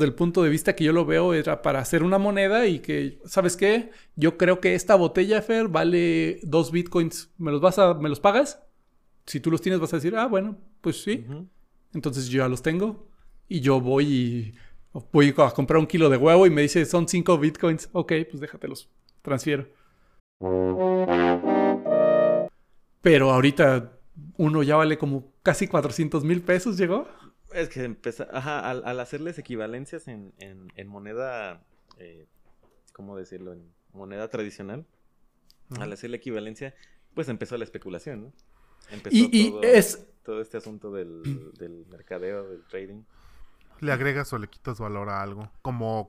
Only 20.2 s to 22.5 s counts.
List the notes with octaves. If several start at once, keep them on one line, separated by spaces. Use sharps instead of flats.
F#2
F#3
F2
G#2 G3 B3 D4 D#4 G4
D3 F3 A#3 D5 D#5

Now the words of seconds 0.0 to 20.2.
del punto de vista que yo lo veo, era para hacer una moneda y que, ¿sabes qué? Yo creo que esta botella, Fer, vale dos bitcoins. ¿Me los vas a, me los pagas? Si tú los tienes vas a decir, ah, bueno, pues sí. Entonces yo ya los tengo y yo voy y voy a comprar un kilo de huevo y me dice son 5 bitcoins. Ok, pues déjatelos, transfiero.